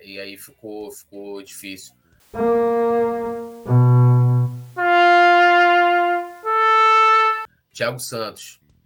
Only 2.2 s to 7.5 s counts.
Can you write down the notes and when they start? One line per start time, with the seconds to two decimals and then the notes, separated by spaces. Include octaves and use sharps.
2.36 A#3
3.66 B2
4.79 F4
6.45 A4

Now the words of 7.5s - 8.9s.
Thiago Santos,